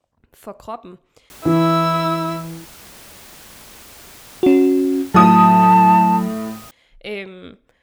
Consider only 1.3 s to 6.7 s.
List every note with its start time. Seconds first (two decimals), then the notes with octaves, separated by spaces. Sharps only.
1.45 E3 E4 E6
4.43 C#4 F#4
5.14 A2 F#3 A5 D#6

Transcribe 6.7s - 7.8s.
Øhm,